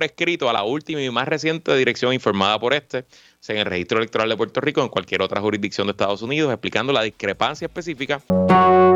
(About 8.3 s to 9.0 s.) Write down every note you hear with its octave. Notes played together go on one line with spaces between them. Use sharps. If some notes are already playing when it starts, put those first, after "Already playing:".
Already playing: F#2
F#3 F#4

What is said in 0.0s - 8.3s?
escrito a la última y más reciente dirección informada por este, en el registro electoral de Puerto Rico o en cualquier otra jurisdicción de Estados Unidos, explicando la discrepancia específica